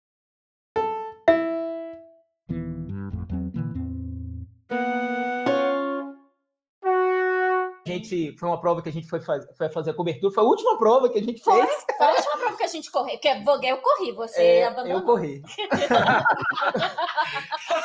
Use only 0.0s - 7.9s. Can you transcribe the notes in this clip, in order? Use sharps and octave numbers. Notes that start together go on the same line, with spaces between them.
A4
E4 E5
D#1 D#2 E3 B3
G2
G#1 F2 A2
E2 F#3 C4
A#2 D3 E3 A#3
E2 A2 C4
A#3 B3 F#5
C#4 F4 C#5
F#4